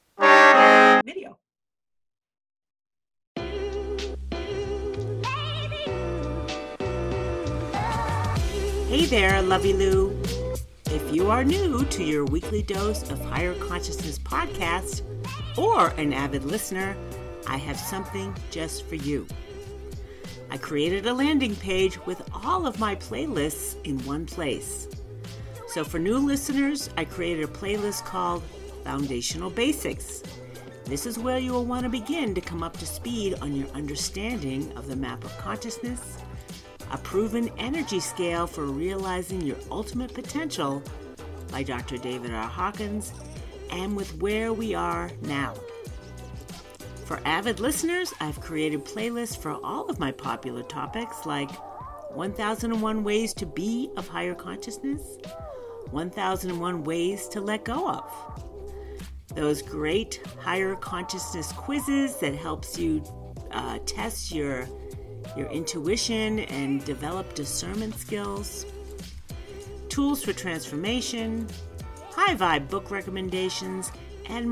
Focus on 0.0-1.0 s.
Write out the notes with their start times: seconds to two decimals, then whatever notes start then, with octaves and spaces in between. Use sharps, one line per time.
0.21 G3 D4 D#4 G4 C#5
0.54 G#3 C4 D#4 G#4